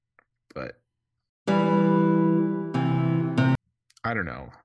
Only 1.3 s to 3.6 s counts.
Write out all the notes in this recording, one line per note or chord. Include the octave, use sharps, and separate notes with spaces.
E3 G3
C3 E3
C3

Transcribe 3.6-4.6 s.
I don't know.